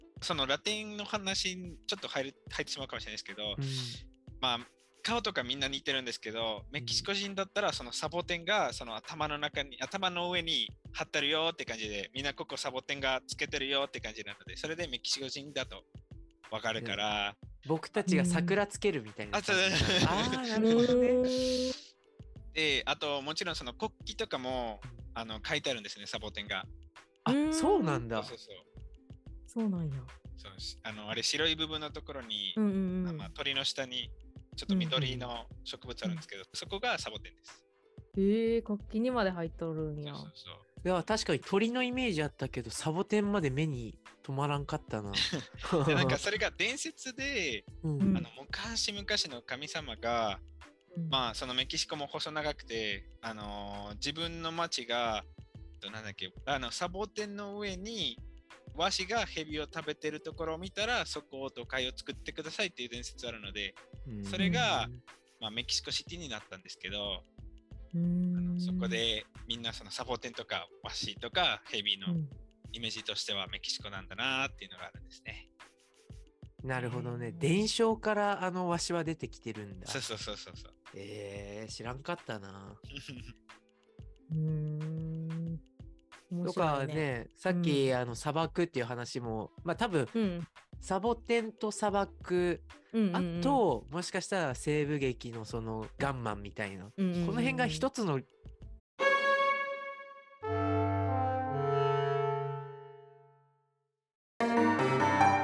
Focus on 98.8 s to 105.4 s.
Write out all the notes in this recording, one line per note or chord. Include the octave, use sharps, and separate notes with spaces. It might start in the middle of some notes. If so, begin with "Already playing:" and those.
C#5
G2 A4
C4
C#3 A4
A#3
G#2
C3
G2
G5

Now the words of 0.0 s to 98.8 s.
そのラテンの話にちょっと入る入ってしまうかもしれないですけど、うんまあ、顔とかみんな似てるんですけど、メキシコ人だったらそのサボテンがその頭の中に、頭の上に貼ってるよって感じで、みんなここサボテンがつけてるよって感じなので、それでメキシコ人だとわかるから、僕たちが桜つけるみたいなあ。そうあーなるほどね。で、あともちろんその国旗とかもあの書いてあるんですね、サボテンが。あそうなんだそうそうそう。そうなんや。そうしあのあれ白い部分のところに、うんうんうんまあ、。鳥の下にちょっと緑の植物あるんですけど、そこがサボテンです。ええー、活気にまで入っとるんや。そうそうそう。いや確かに鳥のイメージあったけどサボテンまで目に止まらんかったな。でなんかそれが伝説で、うん。うん。あの昔々の神様が、うん。まあそのメキシコも細長くて、あのー自分の町が、えっとなんだっけ、あのサボテンの上にワシがヘビを食べてるところを見たらそこを都会を作ってくださいっていう伝説あるので、うん。それがまあ、メキシコシティになったんですけど、うーんそこ、でみんなそのサボテンとかワシとかヘビのうんイメージとしてはメキシコなんだなっていうのがあるんですね。なるほどねうん伝承からあのわしは出てきてるんだそうそうそうそうそう。えー、知らんかったなうーん。面とかねさっき、うんあの砂漠っていう話もまあ多分うん。サボテンと砂漠うんうんうんあ、と、もしかしたら西部劇のそのガンマンみたいな、うんうんうんこの辺が一つのうん